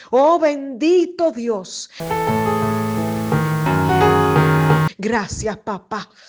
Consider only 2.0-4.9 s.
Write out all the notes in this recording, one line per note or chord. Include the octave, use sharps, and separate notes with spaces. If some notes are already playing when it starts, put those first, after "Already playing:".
Already playing: E3
A4
A2 A4
G#4
A2
E3
D#3
F#2
F#4
F#2 G#4
D#3
D#3